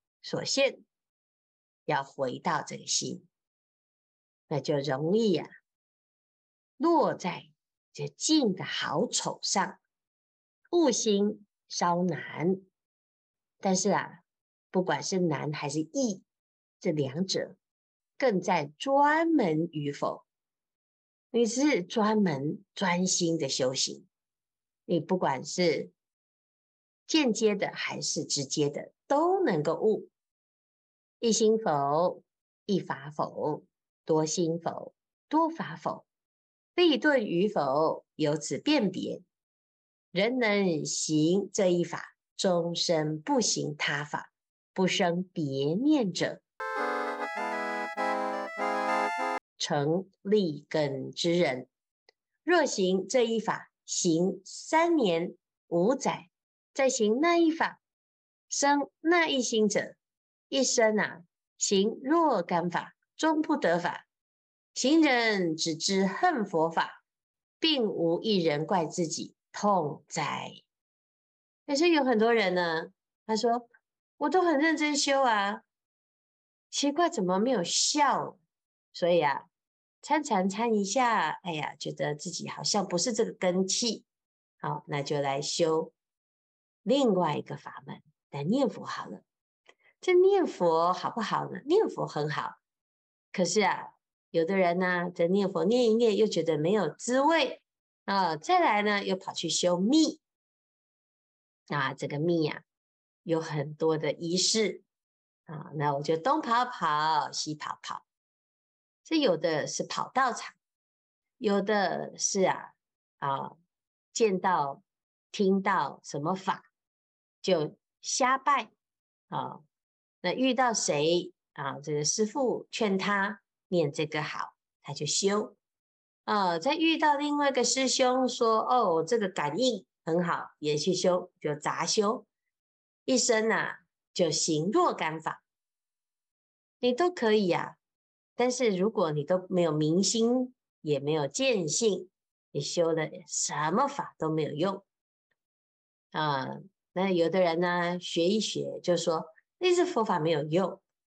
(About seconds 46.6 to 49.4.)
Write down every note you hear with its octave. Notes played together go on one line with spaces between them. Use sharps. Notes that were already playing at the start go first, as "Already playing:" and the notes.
Already playing: A4 C5
B3 D4 G#4
C5 E5
E5 G#5
G#3 B3 E4 F5 A5
E5 G#5
G#3 C4 E4 E5 G#5
D5
E5
G#3 C4 E4 G#4 F5
G#5
F5 A5
C4 E4 G#4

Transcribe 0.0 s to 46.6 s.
所现要回到这个心，那就容易呀、啊，落在这境的好丑上，悟心稍难。但是啊，不管是难还是易，这两者更在专门与否。你是专门专心的修行，你不管是间接的还是直接的，都能够悟。一心否？一法否？多心否？多法否？立顿与否？由此辨别。人能行这一法，终身不行他法，不生别念者，